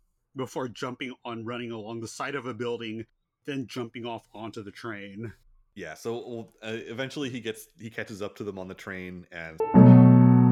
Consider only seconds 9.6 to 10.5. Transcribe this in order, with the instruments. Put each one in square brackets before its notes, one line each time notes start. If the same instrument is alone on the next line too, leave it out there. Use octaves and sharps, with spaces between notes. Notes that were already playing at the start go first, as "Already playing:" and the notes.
Already playing: [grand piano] A4
B2 F#3 A3